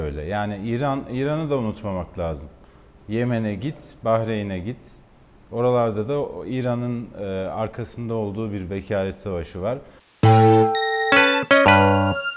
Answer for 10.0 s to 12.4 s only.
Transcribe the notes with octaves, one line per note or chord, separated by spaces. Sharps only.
A2 A4 G5
A#6
C#4 B4 A5
C#4 C#5 D#5
G2 B4 F6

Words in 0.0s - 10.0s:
öyle. Yani İran İran'ı da unutmamak lazım. Yemen'e git, Bahreyn'e git. Oralarda da İran'ın e, arkasında olduğu bir vekalet savaşı var.